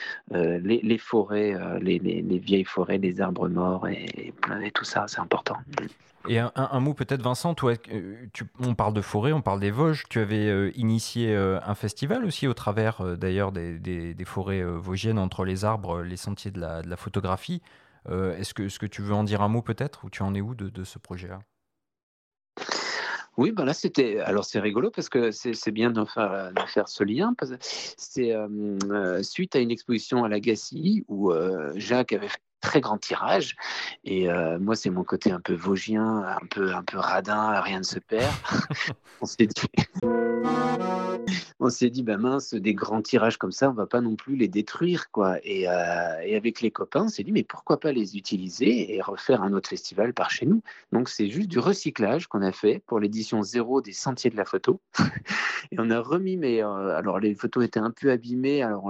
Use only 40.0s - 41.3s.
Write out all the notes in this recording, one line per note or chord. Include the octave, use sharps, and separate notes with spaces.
A#3 F4 B4
D#3 B3
F#3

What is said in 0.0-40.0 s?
les, forêts, les, les, les, vieilles forêts, les arbres morts et tout ça, c'est important. Et un, mot peut-être, Vincent, euh, on parle de forêt, on parle des Vosges. Tu avais euh, initié euh, un festival aussi au travers d'ailleurs des, forêts vosgiennes entre les arbres, les sentiers de la, la photographie. est-ce, que, est-ce que tu veux en dire un mot peut-être Ou tu en es où de, ce projet-là? Oui, ben là c'était. Alors c'est rigolo parce que c'est bien de faire, ce lien. C'est suite à une exposition à l'Agassi où Jacques avait fait très grand tirage. Et euh, moi, c'est mon côté un peu vosgien, un peu, un peu radin, rien ne se perd. on s'est dit,